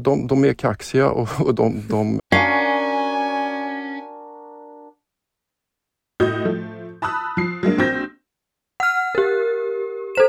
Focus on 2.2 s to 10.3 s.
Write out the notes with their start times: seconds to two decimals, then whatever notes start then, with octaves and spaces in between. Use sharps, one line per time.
2.32 C#4 D4 F#4 A#4 F5 G#5
6.20 A2 F#4 D#5 G6
6.45 F3 A3
7.02 A5 B5 D#6 E6 F#6
7.37 F3 C7
7.63 F#3 G#3 A#3 D4
7.78 A#1 C4 F#4 G6 A#6
8.80 F#5 F6
9.15 G4 A#4
10.15 A4 C5 E7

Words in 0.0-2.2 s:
de, de är kaxiga och, och de, de,